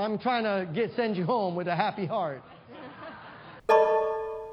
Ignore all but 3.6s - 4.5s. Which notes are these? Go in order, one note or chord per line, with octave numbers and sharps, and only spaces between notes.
A4 D5 D#5 A5 B5 C#6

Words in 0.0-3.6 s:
I'm trying to get, send you home with a happy heart.